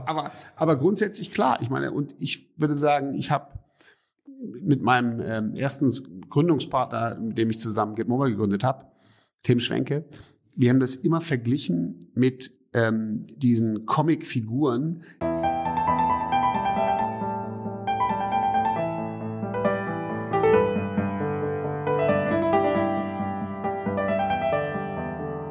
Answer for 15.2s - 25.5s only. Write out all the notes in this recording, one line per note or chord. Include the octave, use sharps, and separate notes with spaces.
E2 E4
E2 G5
E2 A5
A5
E2 B5
A5
E2 B5
A5
B2 G5
B5
G3 A5
G5
G3 E5
G5
A2 A5
G3
A2
G3
A2 G5
B5
G3 A5
G5
A2 G5
G5
A2 G5
A5
E3 E5
A2
A2
G3
B4
G3 D5
E3
A2
E3 G4
A4
G2 B4
G2
G2
D3
D3
D3
D3 B4
E5
G2 D5
D4
G2 E4
E4
G3 G4
D4
G2 E4
G3
G2
G2
G3 G4
G2 B4
D5
G3 E5
G5
E2 G5
E5
D3 D5
G3
E2
D3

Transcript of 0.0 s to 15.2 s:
Aber, aber grundsätzlich klar. Ich meine, und ich würde sagen, ich habe mit meinem ähm, ersten Gründungspartner, mit dem ich zusammen GetMobile gegründet habe, Tim Schwenke, wir haben das immer verglichen mit ähm, diesen Comic-Figuren,